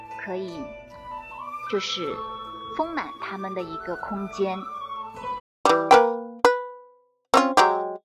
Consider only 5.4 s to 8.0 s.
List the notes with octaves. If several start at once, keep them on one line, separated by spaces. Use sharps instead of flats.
E3 G3
A#3 B4 G5
B4
C4 C#4 F4
F#3 G#3 G4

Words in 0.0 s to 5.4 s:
可以就是丰满他们的一个空间，